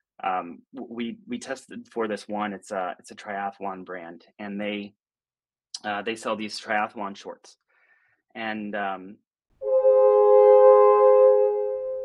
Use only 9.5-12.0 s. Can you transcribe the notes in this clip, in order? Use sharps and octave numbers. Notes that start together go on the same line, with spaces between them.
G#4 C5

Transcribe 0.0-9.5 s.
Um, we we tested for this one. It's a it's a triathlon brand, and they uh, they sell these triathlon shorts, and um,